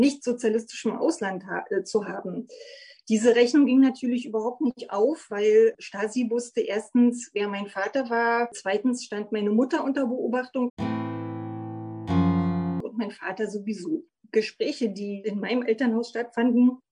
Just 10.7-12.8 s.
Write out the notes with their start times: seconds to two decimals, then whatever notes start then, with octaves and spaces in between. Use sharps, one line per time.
10.78 A2 E3 A3 C4
12.07 F#2 C#3 F3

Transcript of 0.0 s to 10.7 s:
nicht sozialistischen Ausland ha äh, zu haben. Diese Rechnung ging natürlich überhaupt nicht auf, weil Stasi wusste erstens, wer mein Vater war, zweitens stand meine Mutter unter Beobachtung